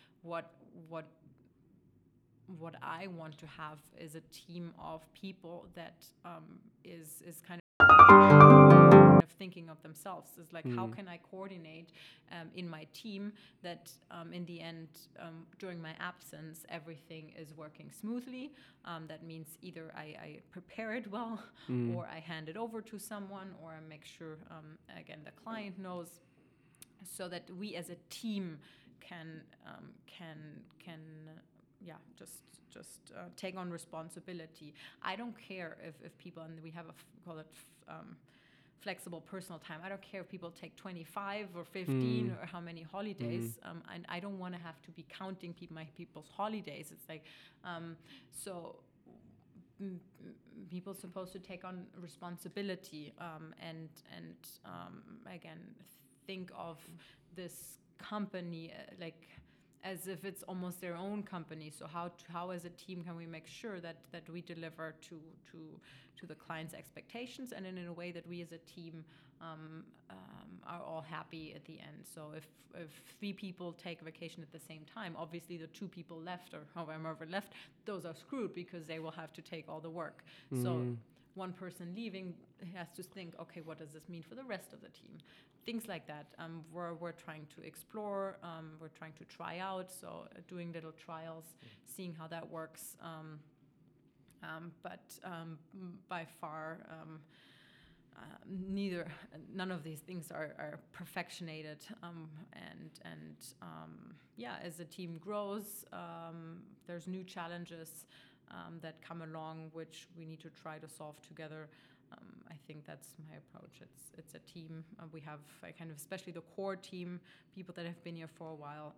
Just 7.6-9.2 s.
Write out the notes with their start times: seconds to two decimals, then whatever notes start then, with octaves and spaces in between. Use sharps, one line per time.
7.80 F6
7.89 D#6
7.99 D6
8.09 G2 C6
8.30 D3
8.40 D6
8.50 C4
8.70 F3
8.91 G2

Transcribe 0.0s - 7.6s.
What what what I want to have is a team of people that um, is is kind